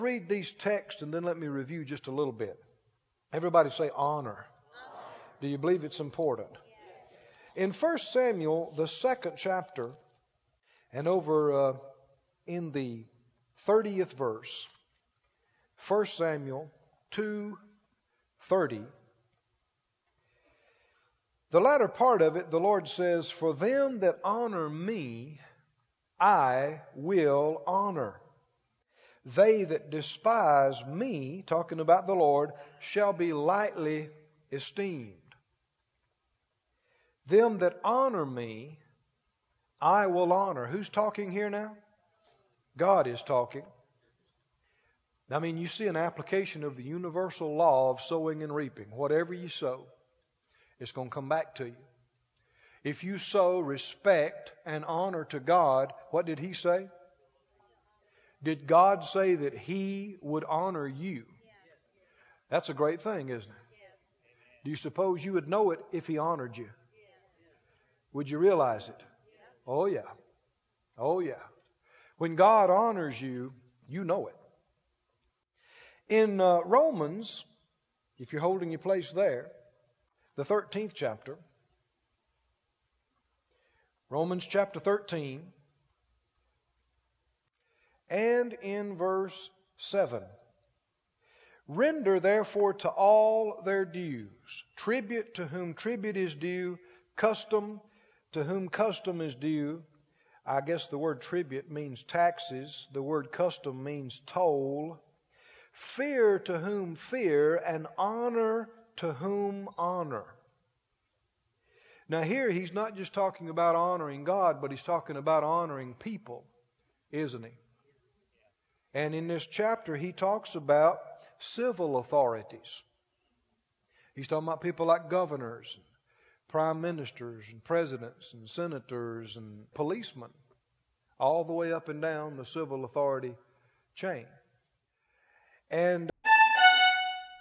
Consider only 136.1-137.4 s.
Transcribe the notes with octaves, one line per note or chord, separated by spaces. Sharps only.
A5
F#5